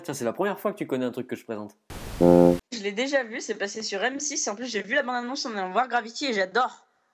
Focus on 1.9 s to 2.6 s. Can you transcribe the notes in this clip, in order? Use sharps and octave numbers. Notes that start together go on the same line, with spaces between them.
F2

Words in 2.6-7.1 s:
Je l'ai déjà vu, c'est passé sur M6 et en plus j'ai vu la bande-annonce en allant voir Gravity et j'adore.